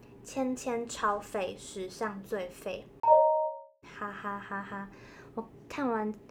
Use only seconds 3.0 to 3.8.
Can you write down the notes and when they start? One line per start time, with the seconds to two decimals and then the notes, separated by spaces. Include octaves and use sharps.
3.03 A#5
3.08 D#5
3.12 C#5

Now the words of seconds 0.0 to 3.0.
千千超废，史上最废，